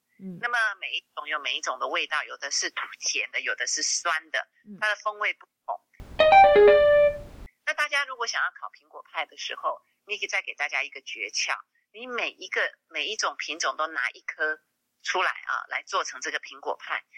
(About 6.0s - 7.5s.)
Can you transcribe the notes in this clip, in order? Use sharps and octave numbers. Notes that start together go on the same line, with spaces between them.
D#5
G5
D5
G#4
D5